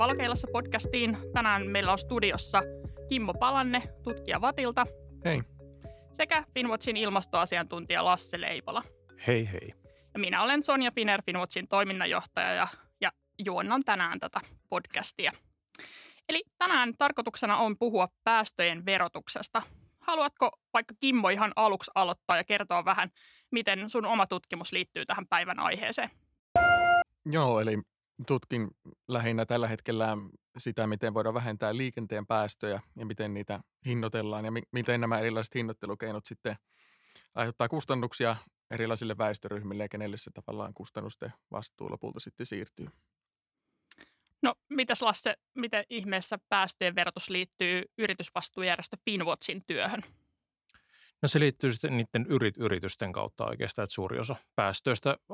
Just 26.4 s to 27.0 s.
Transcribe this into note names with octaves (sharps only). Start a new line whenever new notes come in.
F5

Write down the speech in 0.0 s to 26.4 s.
Valokeilassa podcastiin. Tänään meillä on studiossa Kimmo Palanne, tutkija Vatilta. Hei. Sekä Finwatchin ilmastoasiantuntija Lasse Leipola. Hei hei. Ja minä olen Sonja Finer, Finwatchin toiminnanjohtaja ja, ja juonnan tänään tätä podcastia. Eli tänään tarkoituksena on puhua päästöjen verotuksesta. Haluatko vaikka Kimmo ihan aluksi aloittaa ja kertoa vähän, miten sun oma tutkimus liittyy tähän päivän aiheeseen?